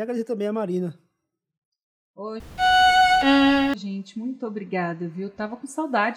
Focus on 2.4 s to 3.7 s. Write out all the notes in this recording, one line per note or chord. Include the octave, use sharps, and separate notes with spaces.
F#5
C#4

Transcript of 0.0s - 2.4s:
agradecer também a Marina. Ô,